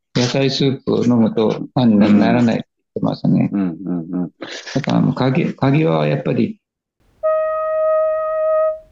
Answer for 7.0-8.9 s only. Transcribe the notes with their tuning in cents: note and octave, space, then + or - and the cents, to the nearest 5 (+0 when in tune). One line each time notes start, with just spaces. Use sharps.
D#5 +20